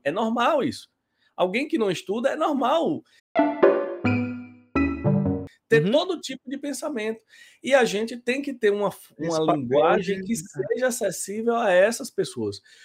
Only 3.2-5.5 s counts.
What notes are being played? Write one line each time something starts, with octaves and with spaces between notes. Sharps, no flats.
D4 E5 F5
D4 F4 G4 B4 C#5 D#5
G#2 B3 F6 D7 D#7
D#2 C#4 E4 E6 B6 D#7
A#2 D3 G3
F#2